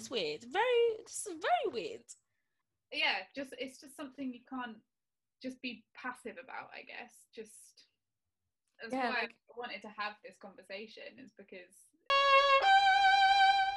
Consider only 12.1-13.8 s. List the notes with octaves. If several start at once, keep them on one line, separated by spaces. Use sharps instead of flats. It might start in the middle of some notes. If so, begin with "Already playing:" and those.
Already playing: C#5
G5